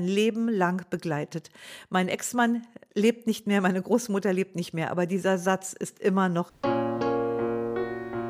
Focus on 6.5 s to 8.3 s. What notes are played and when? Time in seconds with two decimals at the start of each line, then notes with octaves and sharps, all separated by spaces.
6.64 A#2 C#4 C#5
7.01 A#3 C#4 C#5
7.39 A#2
7.76 F#4
8.13 A#2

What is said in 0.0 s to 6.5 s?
Leben lang begleitet. Mein Ex-Mann lebt nicht mehr, meine Großmutter lebt nicht mehr, aber dieser Satz ist immer noch